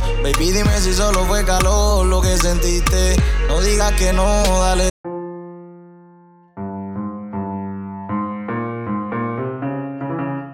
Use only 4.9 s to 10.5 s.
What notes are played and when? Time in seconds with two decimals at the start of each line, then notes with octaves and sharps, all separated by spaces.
5.04 F3
6.57 G2
6.95 G#2
7.33 G2
8.09 G#2
8.48 A#2
8.86 G#2
9.12 A#2
9.38 C3
9.62 C#3
10.01 C#3
10.09 E3
10.19 C#3